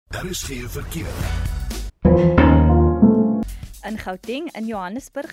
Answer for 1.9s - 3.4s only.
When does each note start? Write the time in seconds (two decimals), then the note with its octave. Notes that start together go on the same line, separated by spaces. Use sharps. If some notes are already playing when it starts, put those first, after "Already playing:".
2.05 E2 E3 F3
2.37 D#2 D#3 C#4
2.69 F4
3.02 A3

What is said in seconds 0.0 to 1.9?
Daar is geen verkeer.